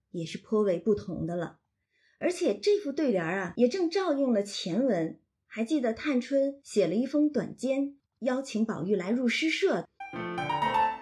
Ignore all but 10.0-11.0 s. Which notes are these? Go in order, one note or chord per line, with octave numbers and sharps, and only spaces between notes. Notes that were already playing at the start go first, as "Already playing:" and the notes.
Already playing: G5
F3 A3
D3 G5
A#5
A3 C4 A#5
A5